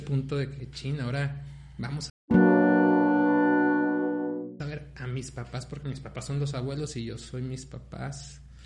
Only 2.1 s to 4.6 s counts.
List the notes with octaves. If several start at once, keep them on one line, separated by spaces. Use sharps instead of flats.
B2 F#3 A#3 D4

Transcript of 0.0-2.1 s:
punto de que, chin, ahora vamos